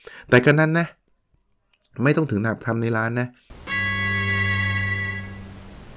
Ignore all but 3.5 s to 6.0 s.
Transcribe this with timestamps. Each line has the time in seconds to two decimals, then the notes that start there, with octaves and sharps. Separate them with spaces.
3.67 G2 C#5 B6